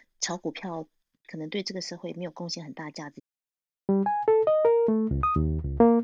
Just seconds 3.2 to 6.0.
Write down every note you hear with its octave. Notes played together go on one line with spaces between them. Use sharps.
G3
G#5
A4
D#5
A#4
A3
C#2
D#6
D#2
C#2
A#3